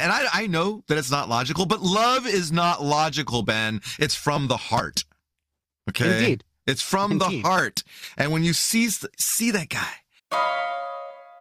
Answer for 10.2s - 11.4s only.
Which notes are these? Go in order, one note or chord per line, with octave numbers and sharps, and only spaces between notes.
C#5 D#5 F5 B5